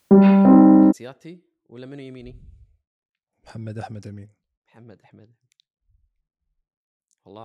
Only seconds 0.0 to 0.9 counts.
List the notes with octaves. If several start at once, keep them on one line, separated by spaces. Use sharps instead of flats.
G3
C4 D#4